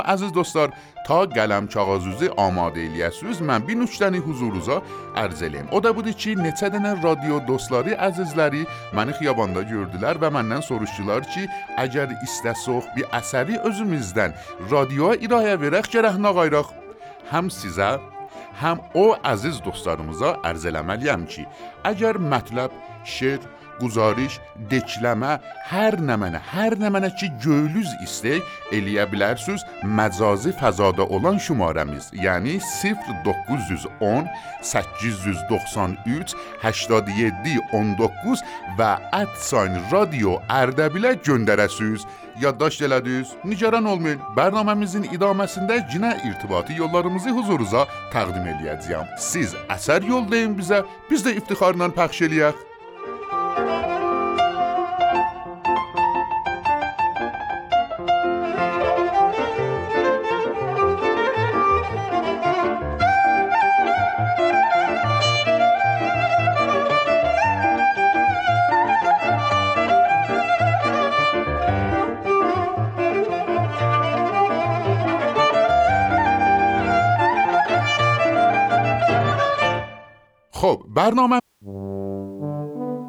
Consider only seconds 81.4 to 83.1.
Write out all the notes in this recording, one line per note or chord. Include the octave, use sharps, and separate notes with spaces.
G2
D3
B3